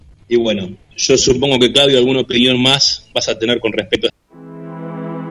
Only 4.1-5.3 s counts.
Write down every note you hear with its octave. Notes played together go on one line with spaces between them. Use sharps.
E3 G#3 C4 E4